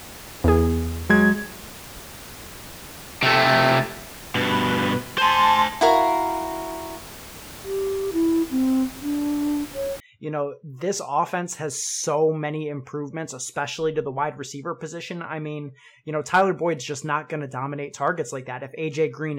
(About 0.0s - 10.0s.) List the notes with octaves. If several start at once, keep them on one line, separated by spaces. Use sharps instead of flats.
E2 G#4
F#3 G#3 G#6
C3 A3
G2 B2 B4
C5 G#5 A5 C6
E4 F#4 A#4 F5
G4
E4
C4
D4
C#5